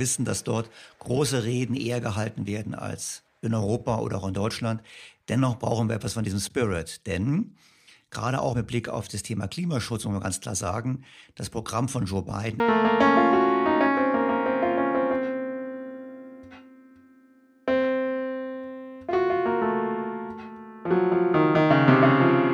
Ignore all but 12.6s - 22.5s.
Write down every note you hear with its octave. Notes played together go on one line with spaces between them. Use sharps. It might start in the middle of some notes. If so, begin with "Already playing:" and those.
Already playing: A#3
A3
A#3
C#4
F4
F#4
D#4
C#4
C4
A#3
A#3
C4
F4
C#4
C4
C4
C4
F4
F#4
F4
A#3
A3
F3
F#3
F3
D#3
D#3
C#3
C3
C#3
F3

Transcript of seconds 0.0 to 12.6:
wissen, dass dort große Reden eher gehalten werden als in Europa oder auch in Deutschland. Dennoch brauchen wir etwas von diesem Spirit, denn gerade auch mit Blick auf das Thema Klimaschutz muss man ganz klar sagen, das Programm von Joe Biden